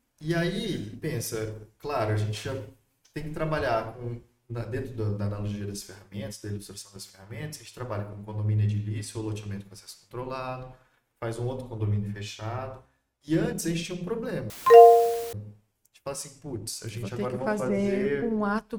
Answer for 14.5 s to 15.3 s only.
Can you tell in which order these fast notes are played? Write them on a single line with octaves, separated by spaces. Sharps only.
C6 A#4 F5